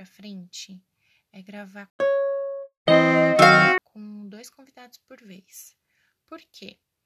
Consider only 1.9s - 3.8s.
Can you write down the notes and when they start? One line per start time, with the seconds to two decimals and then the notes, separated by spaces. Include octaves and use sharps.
2.00 C#5
2.88 E3 C4 D#5
3.39 D#3 F#3 C4 F#4 F5